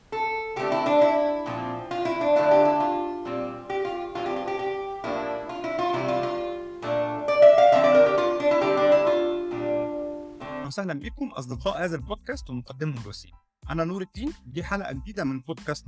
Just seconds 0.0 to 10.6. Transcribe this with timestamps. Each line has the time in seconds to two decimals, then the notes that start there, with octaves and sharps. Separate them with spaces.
0.12 A4
0.56 D3 A3 C4 G4
0.72 E4
0.86 D4
1.01 E4
1.46 A#2 F3 C4
1.91 F4
2.05 E4
2.21 D4
2.36 D3 F3 A3 D4 E4
2.51 G4
2.65 E4
2.80 F4
3.25 A#2 G3 C4
3.70 G4
3.85 F4
4.15 A2 E3 G3 C4 F4
4.26 G4
4.36 F4
4.47 G4
4.59 G4
5.04 A2 F3 A#3 D4 E4
5.49 F4
5.64 E4
5.79 F4
5.93 C3 E3 G3 E4
6.08 F4
6.23 F4
6.82 A#2 A3 D4
7.28 D5
7.42 E5
7.58 F5
7.72 D3 F3 C4 E5
7.84 D5
7.95 A#4
8.06 G4
8.18 F4
8.40 D4
8.51 E4
8.61 D3 G3 C4 G4
8.77 D4
8.92 E4
9.07 F4
9.51 A#2 G3 D4
10.40 D3 A3 C4